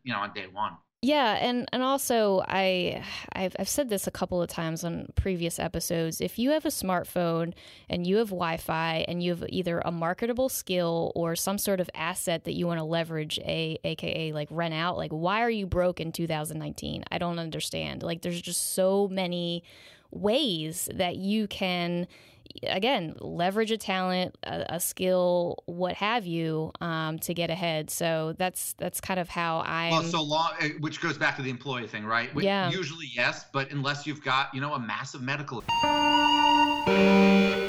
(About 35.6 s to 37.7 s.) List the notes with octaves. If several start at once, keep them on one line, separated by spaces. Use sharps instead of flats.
A#5
D4
G3 A#4 C#5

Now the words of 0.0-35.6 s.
you know, on day one. Yeah, and and also I I've, I've said this a couple of times on previous episodes. If you have a smartphone and you have Wi-Fi and you have either a marketable skill or some sort of asset that you want to leverage, a aka like rent out, like why are you broke in 2019? I don't understand. Like there's just so many ways that you can again leverage a talent a, a skill what have you um, to get ahead so that's that's kind of how i well so long eh, which goes back to the employee thing right yeah usually yes but unless you've got you know a massive medical